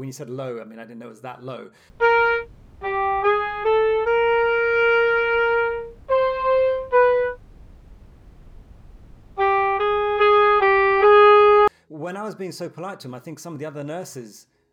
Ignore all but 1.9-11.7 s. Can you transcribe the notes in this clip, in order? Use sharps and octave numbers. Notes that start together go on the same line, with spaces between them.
A#4
G4
G#4
A4
A#4
C5
B4
G4
G#4
G#4
G4
G#4